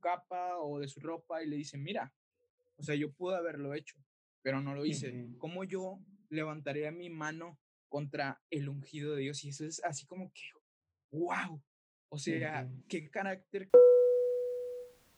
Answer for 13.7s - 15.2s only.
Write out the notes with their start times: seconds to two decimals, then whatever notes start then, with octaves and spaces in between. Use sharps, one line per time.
13.74 B4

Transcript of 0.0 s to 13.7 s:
capa o de su ropa y le dice, mira, o sea, yo pude haberlo hecho, pero no lo hice. ¿Cómo yo levantaría mi mano contra el ungido de Dios? Y eso es así como que, wow. O sea, qué carácter,